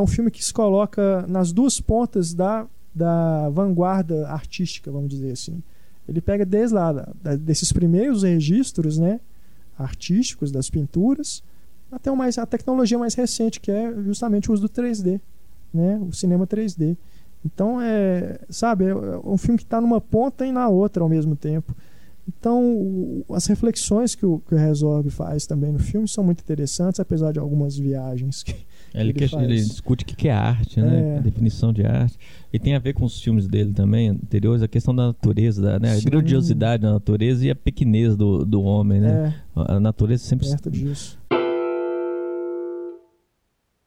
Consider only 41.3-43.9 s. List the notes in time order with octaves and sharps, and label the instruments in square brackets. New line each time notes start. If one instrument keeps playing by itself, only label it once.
[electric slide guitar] F4 G4 A4 B4 E5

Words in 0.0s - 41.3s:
um filme que se coloca nas duas pontas da, da vanguarda artística, vamos dizer assim. Ele pega desde lá, desses primeiros registros né, artísticos das pinturas, até o mais, a tecnologia mais recente, que é justamente o uso do 3D, né? O cinema 3D. Então é, sabe, é um filme que está numa ponta e na outra ao mesmo tempo. Então as reflexões que o, que o Herzog faz também no filme são muito interessantes, apesar de algumas viagens que Ele, Ele que- faz. ele discute o que é arte, né? É. A definição de arte. E tem a ver com os filmes dele também, anteriores, a questão da natureza, da, né? a grandiosidade da natureza e a pequenez do, do homem, né? é A natureza sempre, perto disso.